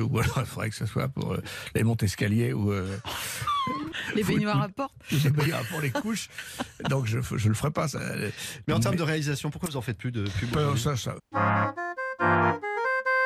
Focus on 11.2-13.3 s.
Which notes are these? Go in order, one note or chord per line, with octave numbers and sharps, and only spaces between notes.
G#2 F3 G#3 C#4
C#4
F4
C5
G2 E3 A#3 F4 C5
A#4
G#4
A#4
C5
C5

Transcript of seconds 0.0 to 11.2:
Ou alors, il faudrait que ce soit pour euh, les montes escaliers ou euh, Les baignoires à porte. les baignoires pour les couches. Donc, je je le ferai pas. Ça. Mais en termes de réalisation, pourquoi vous en faites plus de Euh, aujourd'hui ça, ça,